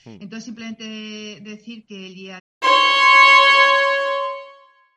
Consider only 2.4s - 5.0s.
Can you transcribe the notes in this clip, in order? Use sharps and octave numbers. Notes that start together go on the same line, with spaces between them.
C#5 C6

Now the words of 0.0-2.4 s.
Entonces, simplemente decir que el día